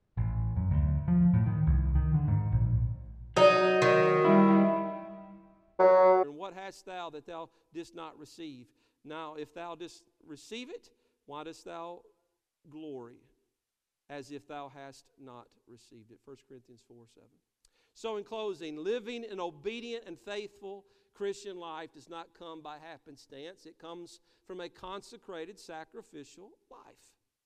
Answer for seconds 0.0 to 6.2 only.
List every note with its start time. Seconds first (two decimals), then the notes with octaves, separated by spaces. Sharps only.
0.17 A1
0.56 F#2
0.71 D2
1.08 F3
1.33 A2
1.46 D#3
1.67 C2
1.95 D#3
2.14 D3
2.28 G#2
2.52 A#1
3.37 F#3 D#4
3.82 D#3
4.25 G3 E4
5.79 F#3